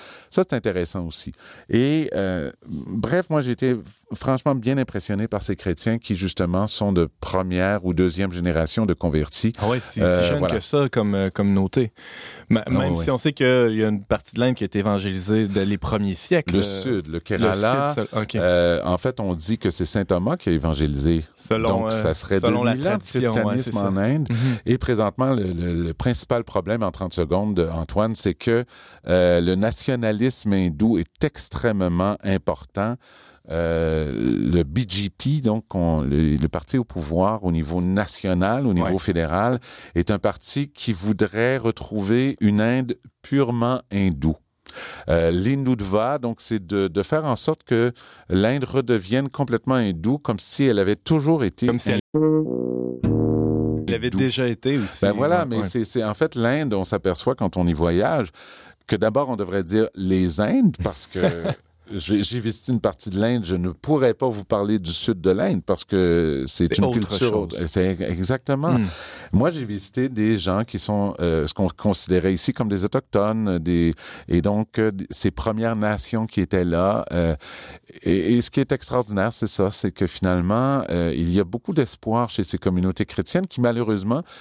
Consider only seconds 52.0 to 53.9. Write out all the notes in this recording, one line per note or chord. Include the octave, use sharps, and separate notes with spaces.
D#3
B1
A1 D#2 C#4